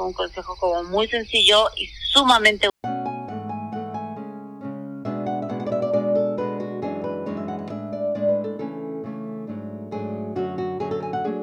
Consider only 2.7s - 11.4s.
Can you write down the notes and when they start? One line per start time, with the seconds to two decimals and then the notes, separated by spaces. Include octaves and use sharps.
2.84 B2 A3 C#4 F#5
3.06 G#5
3.28 G#2 E3 A3 F#5
3.49 G#5
3.72 G#2 E3 A3 F#5
3.94 G#5
4.16 C#3 G#3 C#4
4.61 C#3 G#3 C#4
5.05 B2 G#3 B3 D4 E5
5.26 F#5
5.42 E5
5.49 B2 G#3 B3 D4 F#5
5.60 F#5
5.66 D5
5.72 E5
5.82 D5
5.93 B2 G#3 B3 D4 D5
6.15 A4
6.38 B2 G#3 B3 D4 B4
6.60 F#4
6.82 F#2 E3 G#3 D4 G#4
7.04 B4
7.26 F#2 E3 G#3 D4 C#5
7.37 E5
7.48 F#5
7.59 F#5
7.70 A2 G#3 D4 E5
7.93 D5
8.15 A2 G#3 D4 D5
8.29 B4
8.44 A4
8.59 C#3 E3 A3 C#4 A4
9.04 C#3 E3 A3 C#4
9.47 G#2 F#3 A3 D4
9.91 G#2 F#3 A3 D4 G#4
10.36 F#2 D3 F#3 F#4
10.58 F#4
10.80 F#2 D3 F#3 G#4
10.91 A4
11.03 G#5
11.13 F#5
11.24 F#3 A3 D4 G#4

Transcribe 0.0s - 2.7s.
un consejo como muy sencillo y sumamente